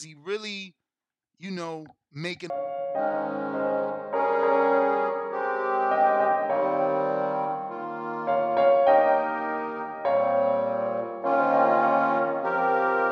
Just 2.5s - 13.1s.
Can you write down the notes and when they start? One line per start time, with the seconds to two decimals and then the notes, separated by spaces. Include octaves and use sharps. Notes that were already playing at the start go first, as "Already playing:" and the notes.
Already playing: C#5 F5
2.94 G#2 D#3 G#3 C#4 D#5 G5
3.54 C5 D#5
4.13 G3 C#4 G#4 A#4 C#5
4.43 A#4 C#5
5.31 G#3 C4 G4
5.91 D#5 G5
6.20 D#5 G5
6.50 D#3 G3 C4 C#5 F5
7.69 D#3 A#3 F4
8.27 C#5 F5
8.57 C#5 F5
8.87 D#3 A#3 D#4 G4 A#4 D#5 G5
10.05 A#2 G3 C4 C#5 F5
11.24 D#3 A#3 C#4 F4 C#5 F5
11.39 C5 D#5
11.53 D#5 G5
11.68 D#5 G5
11.83 C#5 F5
12.42 F3 C4 G4 A#4